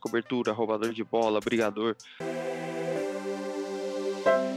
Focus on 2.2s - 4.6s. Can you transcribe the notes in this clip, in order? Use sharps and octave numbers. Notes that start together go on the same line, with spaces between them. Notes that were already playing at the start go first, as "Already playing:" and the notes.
Already playing: E3 B3 E4 G4 C5
G3 D4 G4 C5
G3 C4 C5 E5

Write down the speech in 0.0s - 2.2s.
cobertura, roubador de bola, brigador.